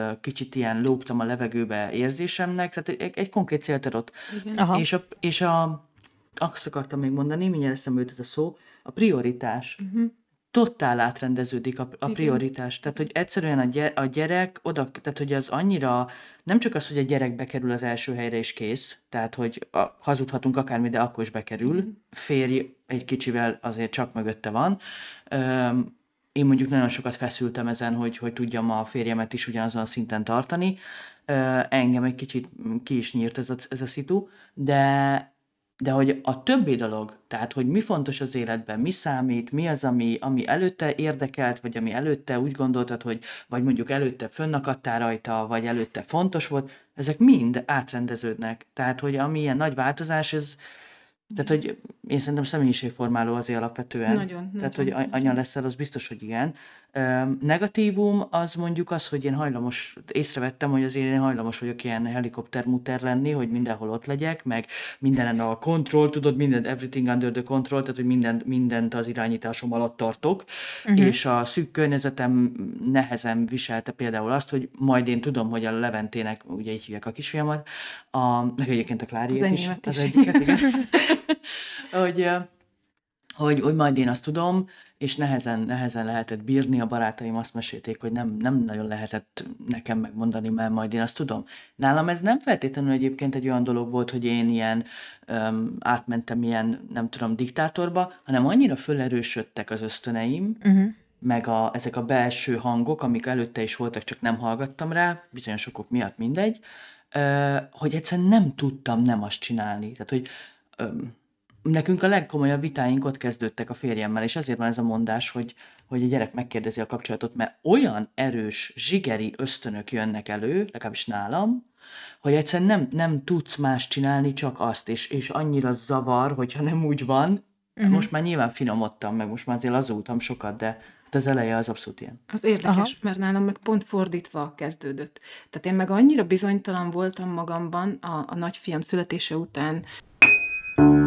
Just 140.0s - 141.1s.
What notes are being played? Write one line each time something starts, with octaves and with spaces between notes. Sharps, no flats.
D#7
D2